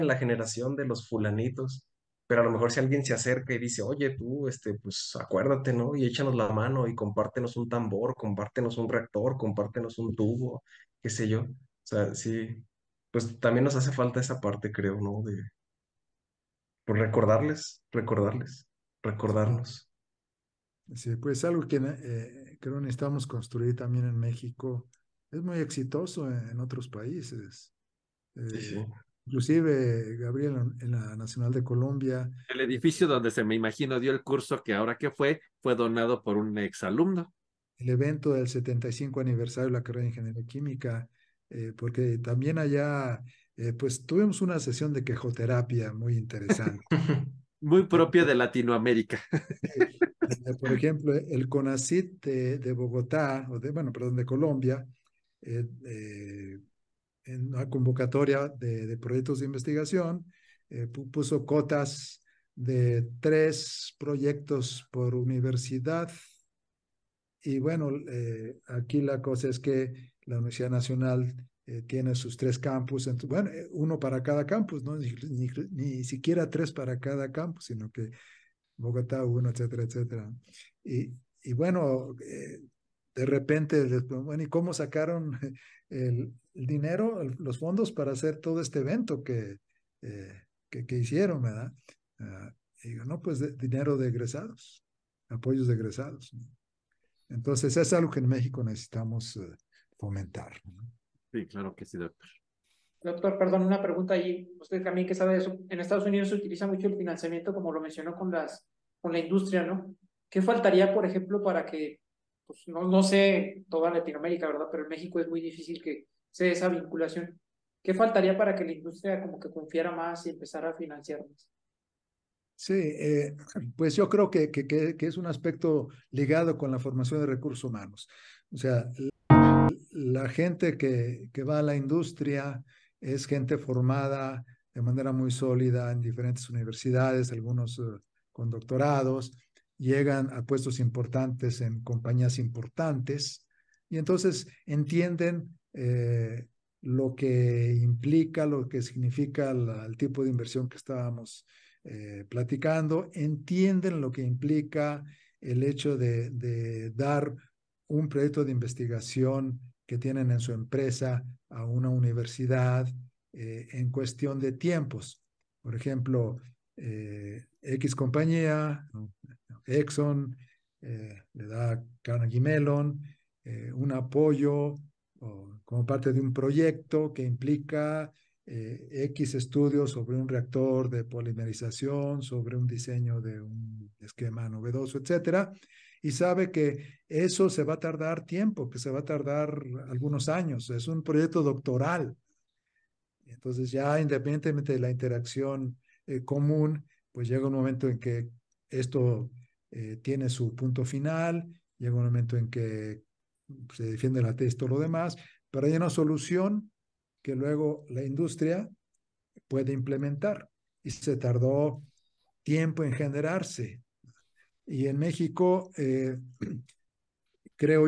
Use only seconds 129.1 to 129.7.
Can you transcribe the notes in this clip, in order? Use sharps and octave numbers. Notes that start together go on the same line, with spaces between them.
F#1 D#4